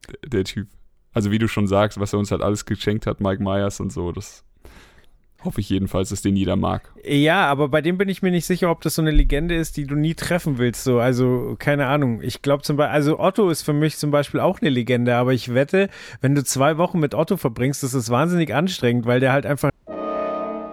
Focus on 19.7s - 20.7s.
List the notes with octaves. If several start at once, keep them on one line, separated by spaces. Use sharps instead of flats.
F#2 A3 D#4 D#5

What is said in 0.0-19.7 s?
Der Typ. Also wie du schon sagst, was er uns halt alles geschenkt hat, Mike Myers und so, das hoffe ich jedenfalls, dass den jeder mag. Ja, aber bei dem bin ich mir nicht sicher, ob das so eine Legende ist, die du nie treffen willst. So, also keine Ahnung. Ich glaube zum Beispiel, also Otto ist für mich zum Beispiel auch eine Legende, aber ich wette, wenn du zwei Wochen mit Otto verbringst, das ist wahnsinnig anstrengend, weil der halt einfach